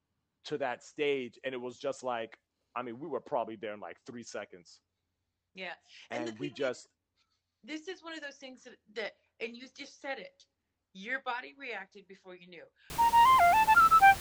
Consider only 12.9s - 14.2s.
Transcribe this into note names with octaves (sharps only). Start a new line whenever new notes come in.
A#5
A#5
C6
F5
A5
A5
F6
E6
E6
G5